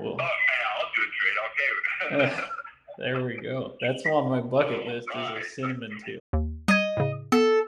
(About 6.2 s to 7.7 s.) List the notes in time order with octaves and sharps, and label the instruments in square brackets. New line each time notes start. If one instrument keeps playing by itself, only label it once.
[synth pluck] D#2
[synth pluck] G3 G#6 [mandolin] D#5
[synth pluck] A2 C#3
[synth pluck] B3 [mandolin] A4